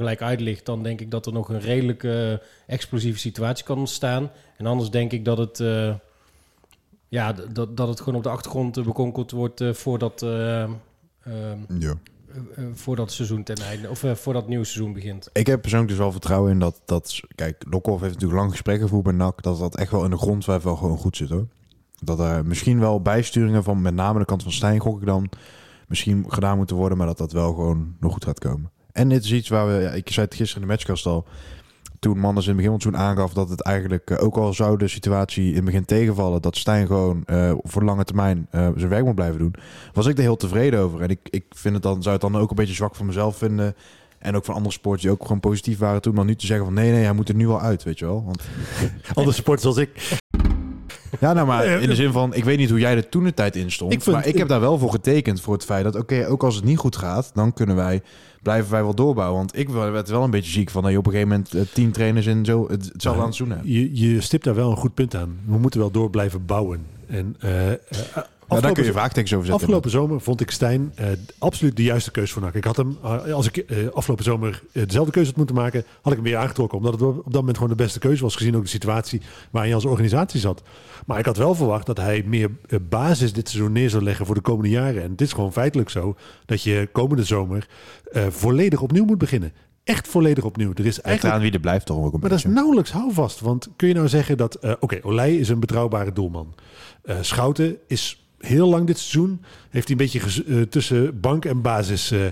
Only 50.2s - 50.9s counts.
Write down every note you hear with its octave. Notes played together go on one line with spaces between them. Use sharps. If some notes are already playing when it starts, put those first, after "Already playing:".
C4
F3
D4
C4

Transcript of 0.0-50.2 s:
gelijk uit ligt, dan denk ik dat er nog een redelijk eh, explosieve situatie kan ontstaan. En anders denk ik dat het, eh, ja, dat, dat het gewoon op de achtergrond bekonkeld wordt voordat, eh, ehm, Ja. Eh, eh, voordat het seizoen ten einde, of eh, voordat het nieuwe seizoen begint. Ik heb persoonlijk dus wel vertrouwen in dat, dat kijk, Lokhoff heeft natuurlijk lang gesprekken gevoerd bij NAC, dat dat echt wel in de grondwijf wel gewoon goed zit hoor. Dat er misschien wel bijsturingen van met name de kant van Stijn, gok ik dan, misschien gedaan moeten worden, maar dat dat wel gewoon nog goed gaat komen. En dit is iets waar we, ja, ik zei het gisteren in de matchcast al, toen Manders in het begin van het aangaf dat het eigenlijk, eh, ook al zou de situatie in het begin tegenvallen, dat Stijn gewoon eh, voor lange termijn eh, zijn werk moet blijven doen, was ik er heel tevreden over. En ik, ik vind het dan, zou het dan ook een beetje zwak van mezelf vinden, en ook van andere sports die ook gewoon positief waren toen, dan nu te zeggen van nee, nee, hij moet er nu wel uit, weet je wel. Want, Andere supporters als ik.